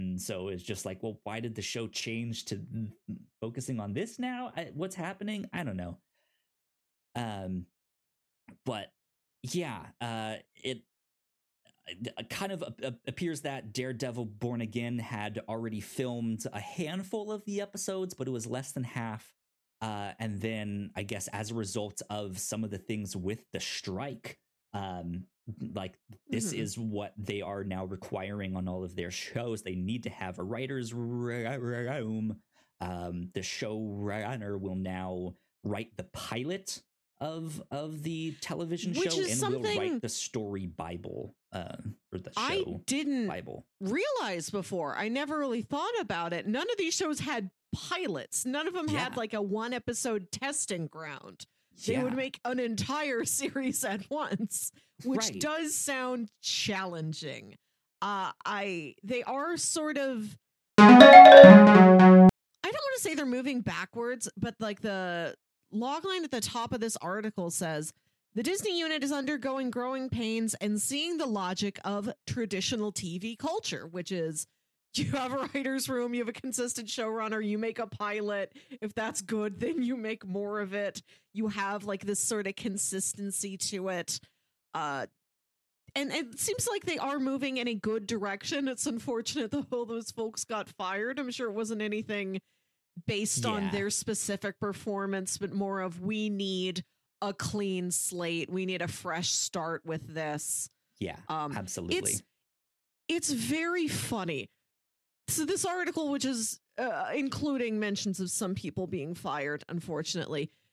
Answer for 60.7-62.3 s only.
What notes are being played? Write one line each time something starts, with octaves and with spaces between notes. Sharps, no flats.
G#3
B3
C#4 D#5
F#5
D#5
C#5
D#5
F#3
G#3
G#3
F#3
F#3